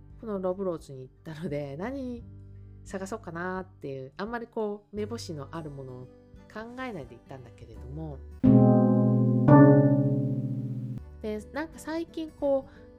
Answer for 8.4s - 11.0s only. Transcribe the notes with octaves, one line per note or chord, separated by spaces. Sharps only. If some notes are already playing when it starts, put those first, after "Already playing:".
B2 G#3 C4
C#3 D4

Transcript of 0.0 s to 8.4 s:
このロブローズに行ったので何探そうかなっていうあんまりこう目星のあるものを考えないで行ったんだけれども